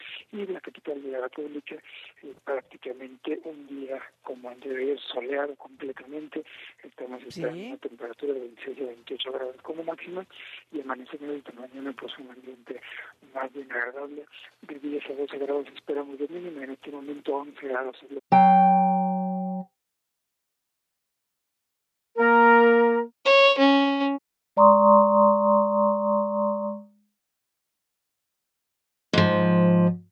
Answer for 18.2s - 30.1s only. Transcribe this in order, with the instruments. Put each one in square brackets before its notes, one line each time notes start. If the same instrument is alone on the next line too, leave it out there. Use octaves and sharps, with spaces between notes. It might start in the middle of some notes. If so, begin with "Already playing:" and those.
[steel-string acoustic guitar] F#3 G5
[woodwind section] A#3 A#4
[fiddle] C#5
C#4
[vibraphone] G#3 D5 A#5 C6 C#6 D#6
[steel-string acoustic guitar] G#2 F3